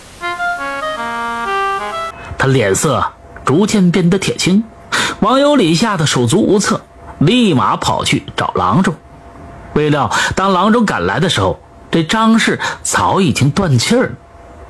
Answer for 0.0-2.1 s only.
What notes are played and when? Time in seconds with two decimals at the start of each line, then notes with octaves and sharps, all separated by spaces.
0.22 F4
0.39 F5
0.60 C#4
0.82 D#5
0.97 A#3
1.46 G4
1.80 G#3
1.92 E5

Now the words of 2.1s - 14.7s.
他脸色。逐渐变得铁青，王有礼吓得手足无措，立马跑去找郎中。未料当郎中赶来的时候，这张氏早已经断气儿。